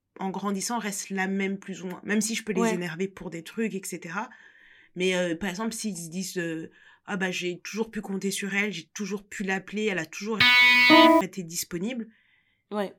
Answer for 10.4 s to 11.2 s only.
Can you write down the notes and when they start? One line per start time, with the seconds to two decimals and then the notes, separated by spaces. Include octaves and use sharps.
10.41 B3
10.90 D#4 E4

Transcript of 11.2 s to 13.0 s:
été disponible. Ouais.